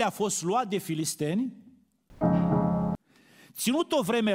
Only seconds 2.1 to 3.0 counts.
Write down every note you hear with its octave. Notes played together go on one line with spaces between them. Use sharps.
F2 C#3 G#3 D#4
F2 C#3 G#3 D#4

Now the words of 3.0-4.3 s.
ținut o vreme